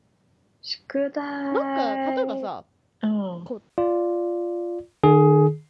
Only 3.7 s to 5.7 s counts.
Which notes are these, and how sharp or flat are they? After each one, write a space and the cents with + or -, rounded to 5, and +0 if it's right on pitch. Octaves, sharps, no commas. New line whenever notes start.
F4 -5 D5 +0
D#3 -45 G#4 +15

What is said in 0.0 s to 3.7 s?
宿題。なんか、例えばさ、うん